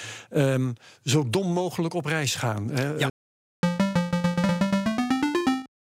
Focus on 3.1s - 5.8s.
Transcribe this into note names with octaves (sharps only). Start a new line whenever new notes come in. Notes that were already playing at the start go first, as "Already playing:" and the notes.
F3
G3
F3
F3
F3
F3
G3
F3
G3
G3
A3
B3
C4
D4
F4
C4